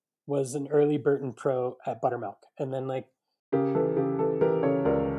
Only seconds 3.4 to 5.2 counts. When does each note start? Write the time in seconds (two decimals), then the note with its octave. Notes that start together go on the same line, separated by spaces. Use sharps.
3.52 C#3 G4 A#4
3.75 E3 A4
3.97 C#3 G4
4.19 E3 A4
4.41 E3 G4 A#4
4.63 C#3 A4 C#5
4.85 C#2 A#4 D5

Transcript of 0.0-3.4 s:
was an early Burton pro at Buttermilk, and then like